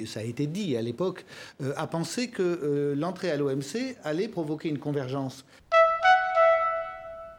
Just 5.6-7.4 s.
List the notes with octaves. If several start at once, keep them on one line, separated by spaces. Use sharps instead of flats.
E5
F#5
E5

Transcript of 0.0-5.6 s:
ça a été dit à l'époque, a pensé pensé que euh, l'entrée à l'OMC allait provoquer une convergence